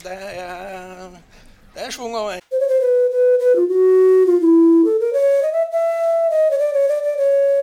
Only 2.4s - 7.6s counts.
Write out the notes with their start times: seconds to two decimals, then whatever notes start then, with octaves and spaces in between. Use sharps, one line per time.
2.52 C5
2.60 C#5
2.68 C5
2.81 B4
3.11 B4
3.39 B4
3.56 F4
3.68 F#4
4.26 F4
4.40 E4
4.85 A4
5.00 A#4
5.13 C#5
5.43 D#5
5.52 E5
5.72 E5
6.30 D#5
6.51 C#5
6.59 D5
6.73 C#5
6.89 D5
7.03 D5
7.18 C#5